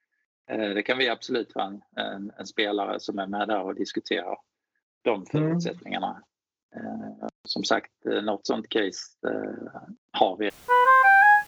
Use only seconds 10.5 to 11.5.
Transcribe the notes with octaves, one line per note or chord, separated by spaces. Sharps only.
B4
C5
G5
G#5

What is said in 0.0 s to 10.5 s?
eh, det kan vi absolut vara en, en, en, spelare som är med där och diskuterar de mm. förutsättningarna. Mm. Som sagt, något sånt case har vi